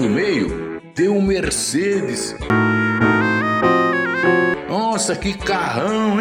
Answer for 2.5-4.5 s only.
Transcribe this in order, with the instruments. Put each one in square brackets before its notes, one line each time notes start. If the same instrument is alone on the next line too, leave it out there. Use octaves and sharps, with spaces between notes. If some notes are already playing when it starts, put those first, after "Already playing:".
Already playing: [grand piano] A2 A3 D#4 F#4 [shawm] A#4
[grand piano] A2 A3 D#4 F#4 [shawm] A#4
[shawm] C5
D#5
[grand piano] F3 C4 F#4 [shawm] D#5
[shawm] C#5
A#4
C5
[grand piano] F3 C4 F#4 [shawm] C#5